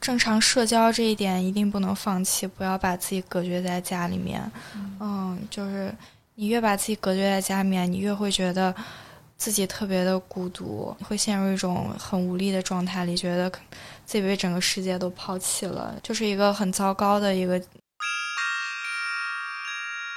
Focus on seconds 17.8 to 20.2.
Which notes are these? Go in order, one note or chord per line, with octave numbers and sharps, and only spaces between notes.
D#6 F6 G#6 D7 E7 F7
C#6 D6 F6 G6 A#6 C7
D7
G#6 F7